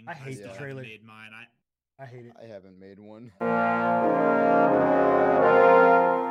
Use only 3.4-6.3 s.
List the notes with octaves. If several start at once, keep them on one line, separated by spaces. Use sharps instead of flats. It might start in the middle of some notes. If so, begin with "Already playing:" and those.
Already playing: A#2 F3 A#3
C#3 F3 A#3 D#4
F2 C#3 G#3 C4 F#4
F3 C4 F4 A#4